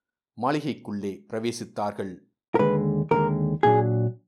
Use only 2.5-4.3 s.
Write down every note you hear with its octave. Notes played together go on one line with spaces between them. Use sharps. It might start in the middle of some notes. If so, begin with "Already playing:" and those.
A#4
D#2 D3 G#3 B4
D#2 D3 G#3 A#4
A#2 F#3 D4 G#4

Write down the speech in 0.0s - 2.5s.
மாளிகைக்குள்ளே பிரவேசித்தார்கள்.